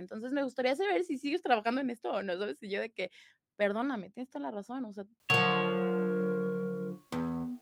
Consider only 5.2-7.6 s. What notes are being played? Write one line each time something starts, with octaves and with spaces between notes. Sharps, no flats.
D3 F3 F#3 A#4 C#5
E2 B3